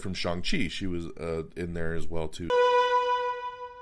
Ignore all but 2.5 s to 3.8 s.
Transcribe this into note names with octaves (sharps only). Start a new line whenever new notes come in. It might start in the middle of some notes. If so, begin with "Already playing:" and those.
Already playing: B4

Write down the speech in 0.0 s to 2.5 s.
from Shang-Chi. She was uh, in there as well, too.